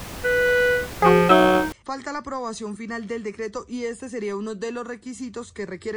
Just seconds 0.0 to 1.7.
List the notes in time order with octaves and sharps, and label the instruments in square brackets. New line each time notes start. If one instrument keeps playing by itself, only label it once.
[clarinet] B4
[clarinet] F3 [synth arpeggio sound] F#4 G#4
[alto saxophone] F#3 [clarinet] D#4 [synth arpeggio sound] E5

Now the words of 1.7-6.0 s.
Falta la aprobación final del decreto y este sería uno de los requisitos que requiere